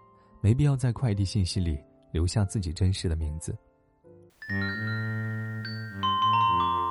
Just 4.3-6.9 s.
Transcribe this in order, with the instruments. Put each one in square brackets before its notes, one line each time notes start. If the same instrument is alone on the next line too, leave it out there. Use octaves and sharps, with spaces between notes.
[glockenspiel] A6
[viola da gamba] G2 [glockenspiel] A#6
[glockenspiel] F6
G6
[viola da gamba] A2
[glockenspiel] F6
[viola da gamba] A2 [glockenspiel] G6
[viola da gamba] G2
[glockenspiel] C6
[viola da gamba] A2 [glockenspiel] C6
[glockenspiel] A#5
C6
[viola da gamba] F2
[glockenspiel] D6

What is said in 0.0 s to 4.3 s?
没必要在快递信息里留下自己真实的名字。